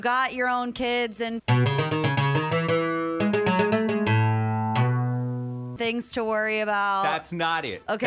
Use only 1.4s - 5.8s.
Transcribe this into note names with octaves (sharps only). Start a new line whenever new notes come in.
B2
C#3
D#3
D#3
C#3
C#3
D#3
E3
E3
G#3
G#3
F#3
G#3
A3
G#3
A2
B2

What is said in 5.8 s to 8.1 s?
things to worry about. That's not it. Okay,